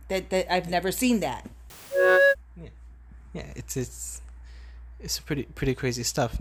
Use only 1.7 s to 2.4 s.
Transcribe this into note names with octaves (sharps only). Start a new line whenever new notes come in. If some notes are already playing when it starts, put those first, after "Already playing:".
F#4 B4 C#5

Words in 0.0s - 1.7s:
That that I've never seen that.